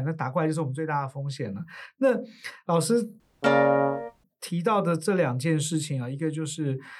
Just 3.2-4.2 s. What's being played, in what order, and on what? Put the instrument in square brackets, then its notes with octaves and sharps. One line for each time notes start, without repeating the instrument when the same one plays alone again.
[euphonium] C#3 [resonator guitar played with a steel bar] A#3 A#4 D5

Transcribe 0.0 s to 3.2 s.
那打过来就是我们最大的风险了。那老师